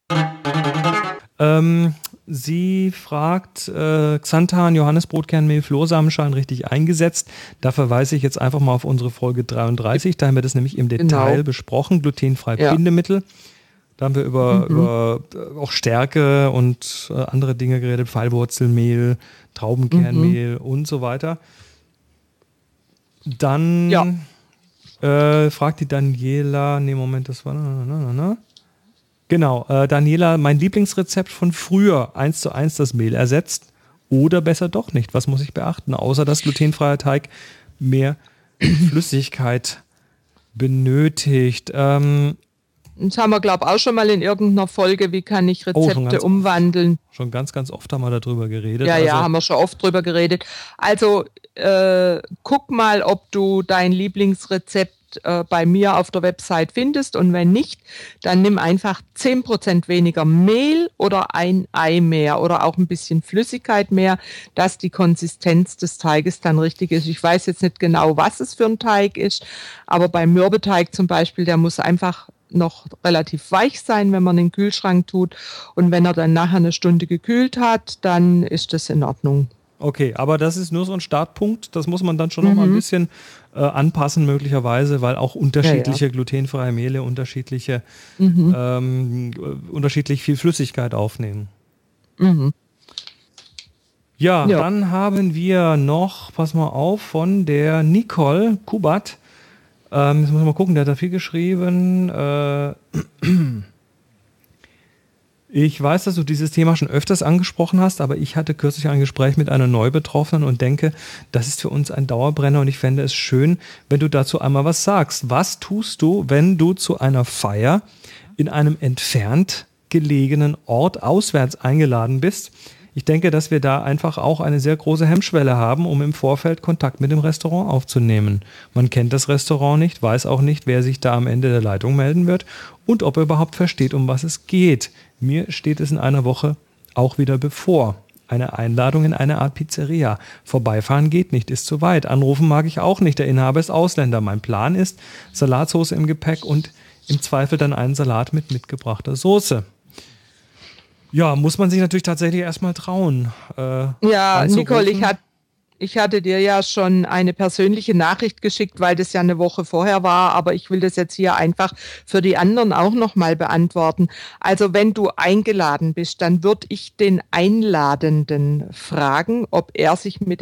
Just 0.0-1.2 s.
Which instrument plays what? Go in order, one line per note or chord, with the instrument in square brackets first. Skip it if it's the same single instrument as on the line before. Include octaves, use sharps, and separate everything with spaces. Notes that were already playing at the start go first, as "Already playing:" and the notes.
[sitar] E3
D#3
C#3
D#3
C#3
D#3
E3
G#3
F#3